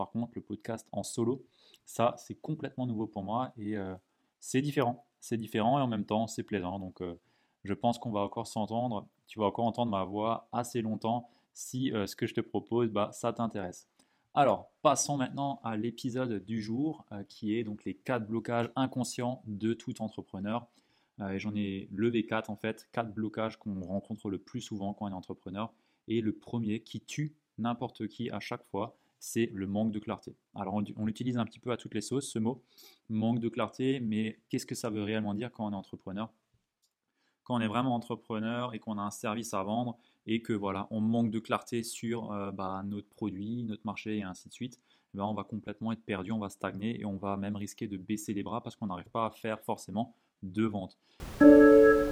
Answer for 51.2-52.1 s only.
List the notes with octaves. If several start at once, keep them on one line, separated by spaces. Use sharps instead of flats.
D4 A4 C#5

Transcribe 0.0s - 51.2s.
Par contre, le podcast en solo, ça c'est complètement nouveau pour moi et euh, c'est différent. C'est différent et en même temps c'est plaisant. Donc euh, je pense qu'on va encore s'entendre. Tu vas encore entendre ma voix assez longtemps si ce que je te propose, bah, ça t'intéresse. Alors, passons maintenant à l'épisode du jour, qui est donc les quatre blocages inconscients de tout entrepreneur. Euh, j'en ai levé quatre en fait, quatre blocages qu'on rencontre le plus souvent quand on est entrepreneur. Et le premier qui tue n'importe qui à chaque fois, c'est le manque de clarté. Alors on, l'utilise un petit peu à toutes les sauces, ce mot, manque de clarté, mais qu'est-ce que ça veut réellement dire quand on est entrepreneur? Quand on est vraiment entrepreneur et qu'on a un service à vendre et que voilà, on manque de clarté sur euh, bah, notre produit, notre marché et ainsi de suite, eh ben, on va complètement être perdu, on va stagner et on va même risquer de baisser les bras parce qu'on n'arrive pas à faire forcément de vente.